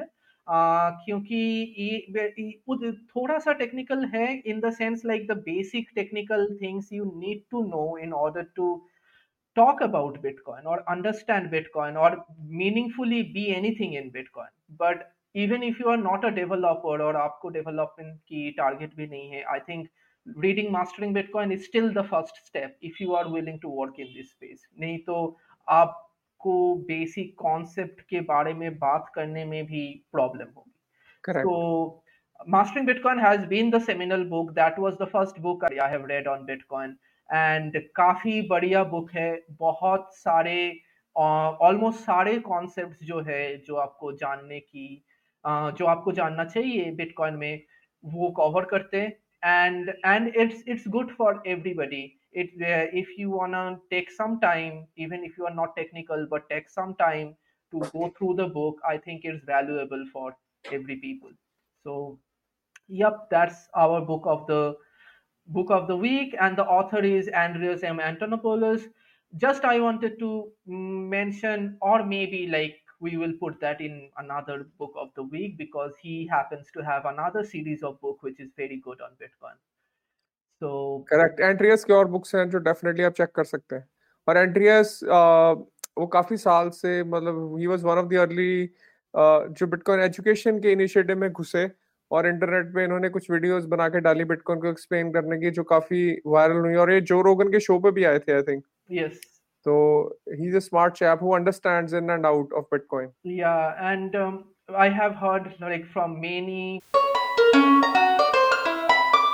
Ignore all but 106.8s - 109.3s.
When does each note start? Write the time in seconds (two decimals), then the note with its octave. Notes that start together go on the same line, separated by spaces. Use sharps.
106.94 C#5
107.15 B5
107.37 A#4
107.53 C#4
107.83 A#5
107.95 F#4
108.19 D5
108.34 C5
108.52 F6
108.65 E4
108.89 B5
109.13 D6